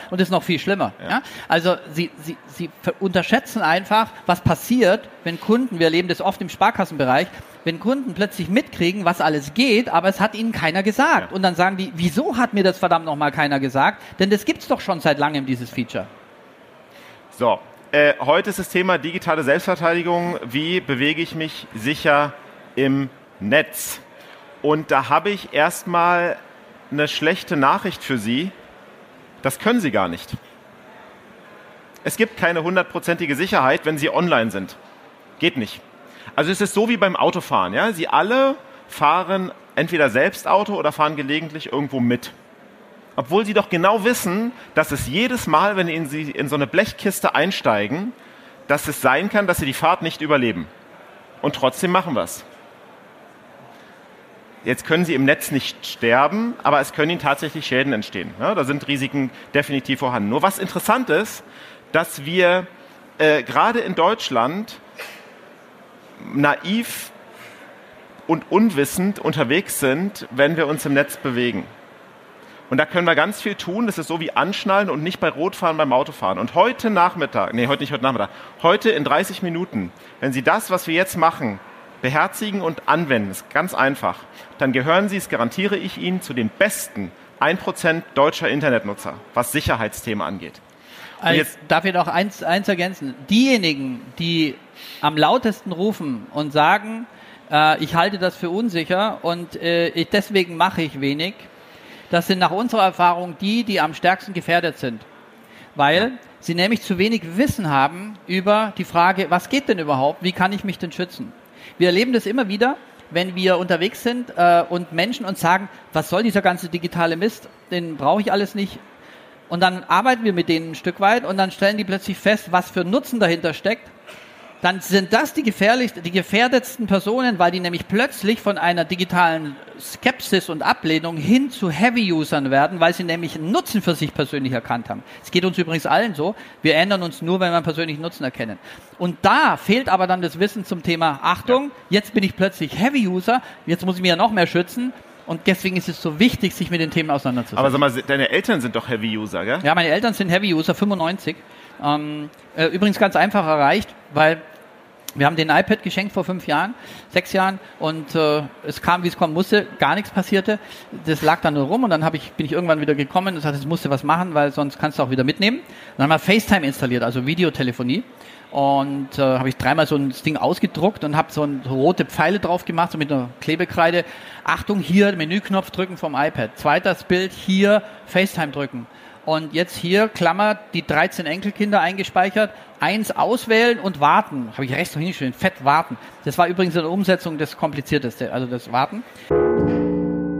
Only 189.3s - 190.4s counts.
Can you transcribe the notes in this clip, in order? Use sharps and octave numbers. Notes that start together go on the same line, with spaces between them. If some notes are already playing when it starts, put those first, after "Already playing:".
Already playing: D#2 D#3 D#4 F4 G#4 B4
D#2 D3 F3